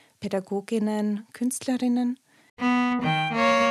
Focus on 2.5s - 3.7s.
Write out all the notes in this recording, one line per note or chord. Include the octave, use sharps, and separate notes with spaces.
B3
D#3 G5
A#3 C#5